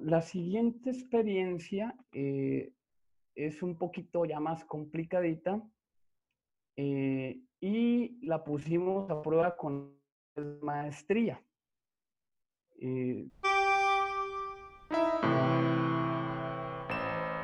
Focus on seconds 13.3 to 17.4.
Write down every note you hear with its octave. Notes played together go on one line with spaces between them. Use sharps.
G4
D#4 E4 E5
A2 C3 E3
A1 C5 E7